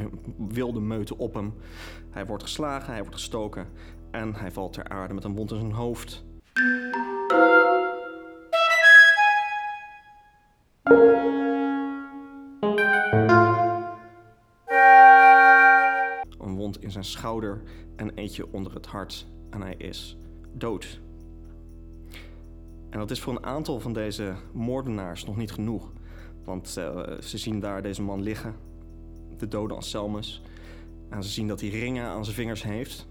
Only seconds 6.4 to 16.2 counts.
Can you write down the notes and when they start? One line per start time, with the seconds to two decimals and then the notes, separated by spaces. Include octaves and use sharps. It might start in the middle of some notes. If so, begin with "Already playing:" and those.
6.56 B3 G6 A6
6.94 G4 A#5
7.30 E4 F#4 B4 C5 F5 E6
8.53 E5
8.70 B6
8.82 G#6
9.17 G#5
10.87 C#4 A#4 F5
12.63 G#3
12.78 G5
12.93 F#5
13.13 A2
13.29 F4
14.69 C#4 A#4 G5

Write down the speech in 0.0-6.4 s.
wilde meuten op hem. Hij wordt geslagen, hij wordt gestoken en hij valt ter aarde met een wond in zijn hoofd,